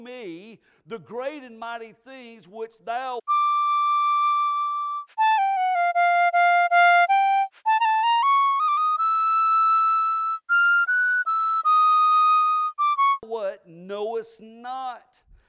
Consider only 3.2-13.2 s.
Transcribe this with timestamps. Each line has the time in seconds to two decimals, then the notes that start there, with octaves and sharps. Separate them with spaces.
3.28 D6
5.18 A5
5.38 G5
5.57 F#5
5.75 F5
5.95 F5
6.33 F5
6.70 F5
7.09 G5
7.66 A5
7.80 A#5
7.85 A5
8.03 A#5
8.23 C#6
8.60 D#6
8.68 D6
8.77 D#6
8.98 E6
10.50 F6
10.88 F#6
11.26 E6
11.65 D#6
12.79 D6
12.97 C#6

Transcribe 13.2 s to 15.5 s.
what knowest not.